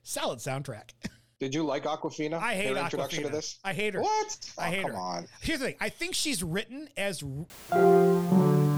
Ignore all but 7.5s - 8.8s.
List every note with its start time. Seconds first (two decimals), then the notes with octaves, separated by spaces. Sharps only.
7.72 F3 G4 F5
8.32 D3 F#3